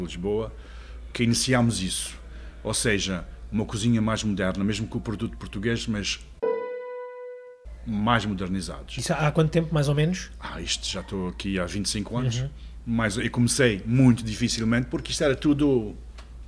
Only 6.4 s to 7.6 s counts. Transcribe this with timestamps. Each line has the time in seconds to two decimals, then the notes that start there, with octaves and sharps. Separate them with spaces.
6.43 B4